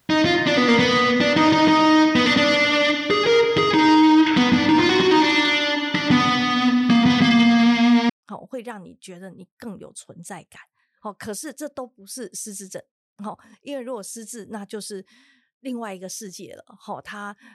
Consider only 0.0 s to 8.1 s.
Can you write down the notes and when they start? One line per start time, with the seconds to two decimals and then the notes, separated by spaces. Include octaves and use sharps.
0.10 D#4
0.26 F4
0.47 D4
0.57 B3
0.68 A#3
0.79 B3
1.21 D4
1.36 D#4
1.52 D#4
1.68 D#4
2.16 B3
2.26 D4
2.37 D4
3.10 G#4
3.26 A#4
3.58 G#4
3.74 D#4
4.37 B3
4.53 D4
4.69 D#4
4.79 F4
4.89 F#4
5.00 F#4
5.11 D#4
5.22 D4
5.95 D4
6.11 B3
6.90 A#3
7.06 B3
7.22 A#3